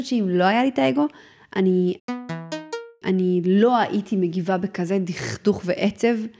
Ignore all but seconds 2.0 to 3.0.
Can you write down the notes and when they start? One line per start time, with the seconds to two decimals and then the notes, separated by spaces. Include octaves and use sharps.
2.08 B3
2.29 E3
2.52 D#4
2.73 A#4